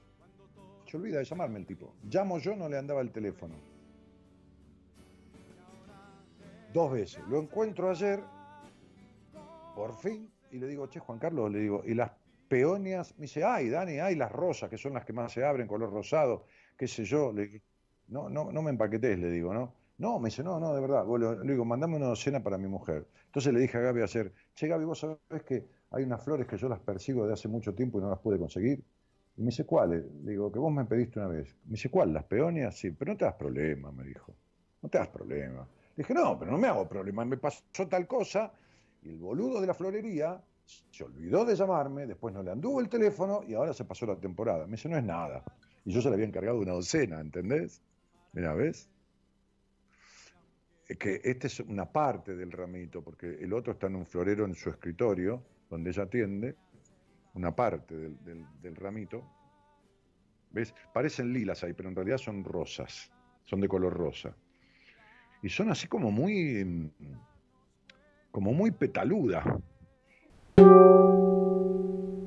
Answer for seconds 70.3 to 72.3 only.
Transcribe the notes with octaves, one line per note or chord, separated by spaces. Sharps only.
F#3 G4